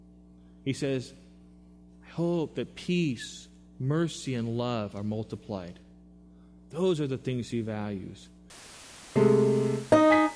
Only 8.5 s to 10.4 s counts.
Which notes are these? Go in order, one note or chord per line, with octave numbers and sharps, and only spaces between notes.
C3 G#3 A3
D#4 D#5
G#5 B6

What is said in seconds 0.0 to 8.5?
He says, I hope that peace, mercy, and love are multiplied. Those are the things he values.